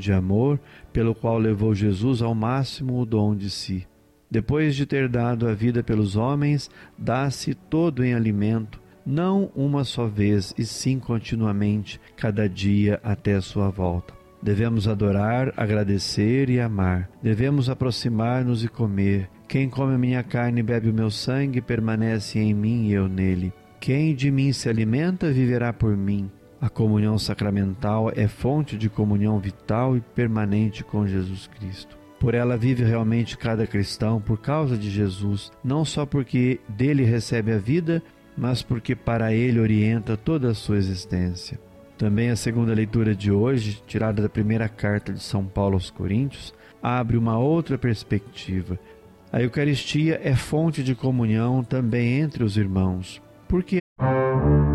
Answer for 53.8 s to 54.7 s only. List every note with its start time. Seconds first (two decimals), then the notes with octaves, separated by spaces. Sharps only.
54.00 C3
54.39 D2